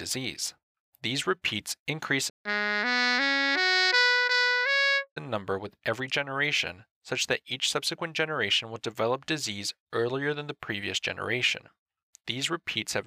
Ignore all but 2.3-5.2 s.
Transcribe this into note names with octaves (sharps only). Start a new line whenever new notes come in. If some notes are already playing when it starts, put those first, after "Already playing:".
G#3
B3
C#4
F#4
B4
B4
C#5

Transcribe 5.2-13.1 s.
in number with every generation, such that each subsequent generation will develop disease earlier than the previous generation. These repeats have